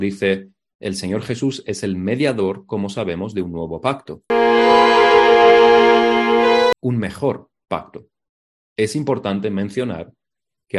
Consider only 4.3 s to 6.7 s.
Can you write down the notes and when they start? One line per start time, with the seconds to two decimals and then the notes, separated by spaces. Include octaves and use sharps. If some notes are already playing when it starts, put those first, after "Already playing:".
Already playing: A#3 F4 G#4
4.56 B4
6.40 B4